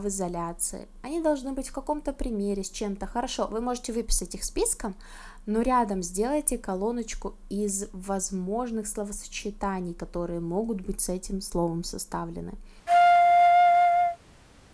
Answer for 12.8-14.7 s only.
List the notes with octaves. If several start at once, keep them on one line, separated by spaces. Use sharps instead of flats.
F5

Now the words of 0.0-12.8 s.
в изоляции. Они должны быть в каком-то примере с чем-то. Хорошо, вы можете выписать их списком, но рядом сделайте колоночку из возможных словосочетаний, которые могут быть с этим словом составлены.